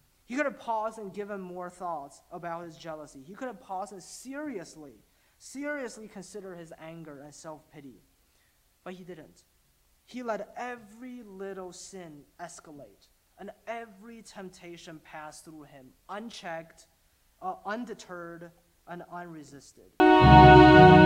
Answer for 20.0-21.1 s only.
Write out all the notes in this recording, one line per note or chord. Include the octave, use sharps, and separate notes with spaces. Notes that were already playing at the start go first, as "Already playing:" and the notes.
Already playing: D#4 F#4
C#2 C3 D#3
F#2 D#3 F#3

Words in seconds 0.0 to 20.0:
He could have paused and given more thoughts about his jealousy. He could have paused and seriously, seriously consider his anger and self pity. But he didn't. He let every little sin escalate and every temptation pass through him, unchecked, uh, undeterred, and unresisted.